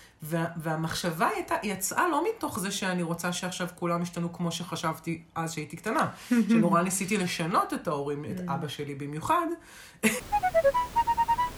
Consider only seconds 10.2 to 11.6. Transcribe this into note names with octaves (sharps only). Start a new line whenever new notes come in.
G#5
F#5
E5
C#5
B5
A#5
A#5
A#5
A#5
B5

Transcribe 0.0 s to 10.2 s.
וה- והמחשבה הייתה, יצאה לא מתוך זה שאני רוצה שעכשיו כולם ישתנו כמו שחשבתי אז שהייתי קטנה. שנורא ניסיתי לשנות את ההורים, את mm. אבא שלי במיוחד.